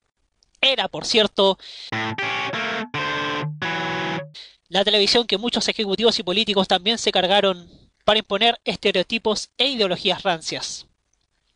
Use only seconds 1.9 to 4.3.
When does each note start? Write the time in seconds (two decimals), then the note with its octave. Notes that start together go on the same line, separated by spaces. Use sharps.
1.93 A2
2.19 C#4 G4
2.54 A3 A#3
2.95 D3 C5
3.62 E3 F#3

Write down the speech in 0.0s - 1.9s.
Era, por cierto,